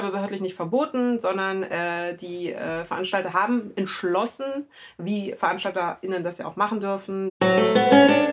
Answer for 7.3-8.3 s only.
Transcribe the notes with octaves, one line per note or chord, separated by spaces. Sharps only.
F#3
A3
B3
C#4
D4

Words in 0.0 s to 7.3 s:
aber behördlich nicht verboten, sondern äh, die äh, Veranstalter haben entschlossen, wie VeranstalterInnen das ja auch machen dürfen,